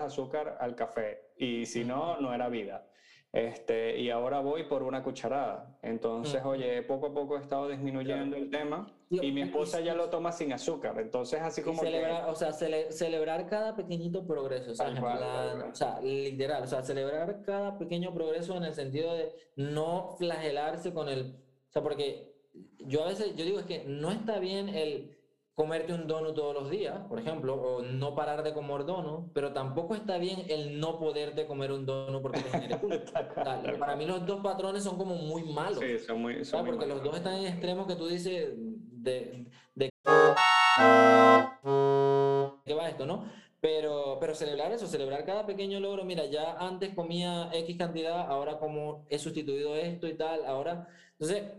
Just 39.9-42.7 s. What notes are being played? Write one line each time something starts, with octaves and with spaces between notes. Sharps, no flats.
D3 D#3 G#4 C#5
F#5 A5 A#5 C#6 E6
A#2 C4 C5 E5
C#3